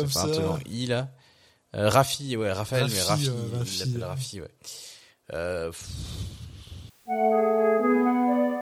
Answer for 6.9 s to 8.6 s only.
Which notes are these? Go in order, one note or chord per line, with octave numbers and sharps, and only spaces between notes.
A3 F#5
G#4
G#4
B3 G#4
F#5
D5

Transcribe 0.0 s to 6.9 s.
comme pas ça. truc en I là. Euh, Rafi, ouais, Raphaël, mais Rafi, Rafi, euh, il l'appelle ouais. Rafi, ouais. Euh, pff,